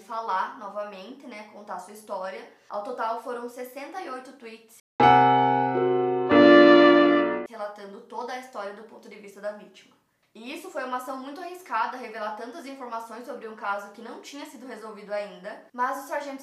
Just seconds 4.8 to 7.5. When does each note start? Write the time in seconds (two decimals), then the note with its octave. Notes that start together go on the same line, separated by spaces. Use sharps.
5.00 C3 A#4 F#5 G#5
5.75 F#4 A#4
6.31 B1 D4 F4 A#4 D5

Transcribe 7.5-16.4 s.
relatando toda a história do ponto de vista da vítima. E isso foi uma ação muito arriscada, revelar tantas informações sobre um caso que não tinha sido resolvido ainda, mas o sargento